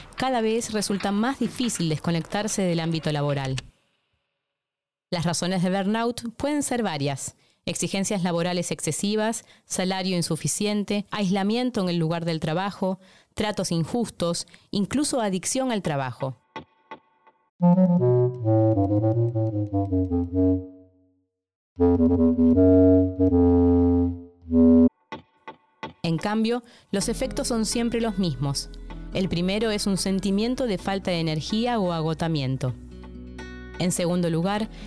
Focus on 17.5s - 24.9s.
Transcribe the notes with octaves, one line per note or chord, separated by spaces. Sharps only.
F3
F#3
F3
B2
A2
G2
G#2
A2
A#2
A2
G#2
G2
F#2
F2
F#2
F2
E2
F2
E2
E2
F#2
F#2
F2
E2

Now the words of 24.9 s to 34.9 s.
En cambio, los efectos son siempre los mismos. El primero es un sentimiento de falta de energía o agotamiento. En segundo lugar,